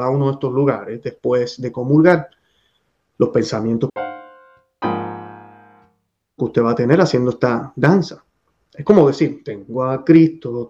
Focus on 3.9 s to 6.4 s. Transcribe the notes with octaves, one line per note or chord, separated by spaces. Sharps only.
C5 F5 F#5
G#2 F3 A#3 G5 B5 D#6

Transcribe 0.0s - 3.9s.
a uno de estos lugares después de comulgar, los pensamientos